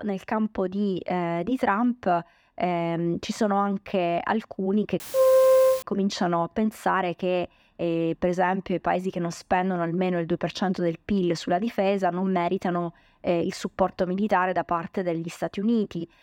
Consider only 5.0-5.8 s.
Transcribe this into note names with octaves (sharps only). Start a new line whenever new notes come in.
C5